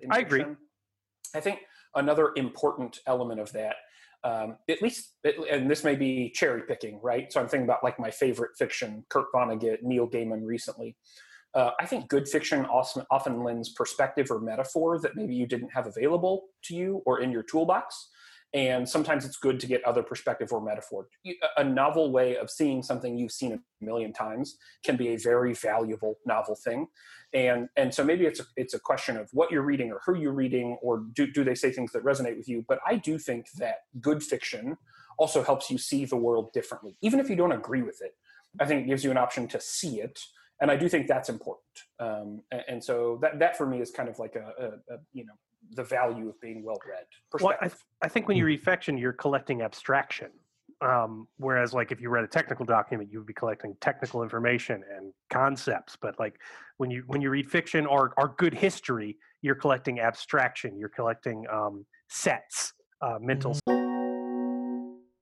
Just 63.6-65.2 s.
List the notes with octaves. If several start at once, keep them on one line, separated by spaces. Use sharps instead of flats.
B3 F#4 C#5 G5 A#5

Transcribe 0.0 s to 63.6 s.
I agree. I think another important element of that um, at least, and this may be cherry picking, right? So I'm thinking about like my favorite fiction, Kurt Vonnegut, Neil Gaiman recently. Uh, I think good fiction often, often lends perspective or metaphor that maybe you didn't have available to you or in your toolbox. And sometimes it's good to get other perspective or metaphor. A novel way of seeing something you've seen a million times can be a very valuable novel thing. And and so maybe it's a, it's a question of what you're reading or who you're reading or do, do they say things that resonate with you. But I do think that good fiction also helps you see the world differently, even if you don't agree with it. I think it gives you an option to see it and I do think that's important. Um, and, and, so that that for me is kind of like a, a, a you know the value of being well read. Well, I, th- I, think when you read fiction, you're collecting abstraction. Um, whereas, like if you read a technical document, you would be collecting technical information and concepts. But like when you when you read fiction or or good history, you're collecting abstraction. You're collecting um, sets uh, mental mm-hmm.